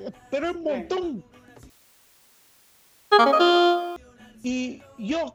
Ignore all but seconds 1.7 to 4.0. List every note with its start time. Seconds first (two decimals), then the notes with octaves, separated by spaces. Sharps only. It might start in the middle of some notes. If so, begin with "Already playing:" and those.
3.12 G#4
3.19 A#3
3.26 C#4
3.33 D#5
3.40 F4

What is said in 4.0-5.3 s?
Y yo